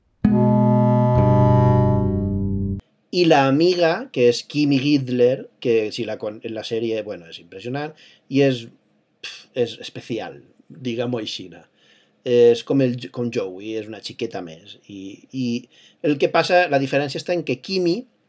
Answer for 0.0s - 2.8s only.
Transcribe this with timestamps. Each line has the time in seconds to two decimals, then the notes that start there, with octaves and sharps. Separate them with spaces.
0.25 B2 G#3 B3
1.15 F1 G2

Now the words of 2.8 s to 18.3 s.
i la amiga, que és Kimi Giddler, que si la, en la sèrie, bueno, és impressionant, i és, pf, és especial, digue-m'ho així. És com, el, com Joey, és una xiqueta més. I, I el que passa, la diferència està en que Kimi